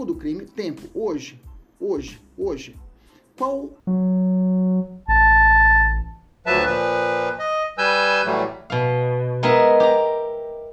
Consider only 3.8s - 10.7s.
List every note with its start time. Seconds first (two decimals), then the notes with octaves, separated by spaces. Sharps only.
3.87 F#3
5.08 A1 A5
6.46 D2 F3 F#3 B4 E5 A5
6.65 A#2 F3 B4
7.39 D#5
7.78 G3 B4 G#5 E6 G6
8.25 A2 E3 F#3 G3 A3
8.70 B2 F5
9.43 G#3 B3 A#4 D#5 E5
9.80 G4 A#5